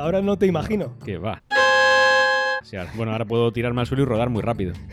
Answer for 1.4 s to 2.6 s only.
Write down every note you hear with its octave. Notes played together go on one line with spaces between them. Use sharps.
C5 G#5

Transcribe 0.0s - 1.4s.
Ahora no te imagino. Que va.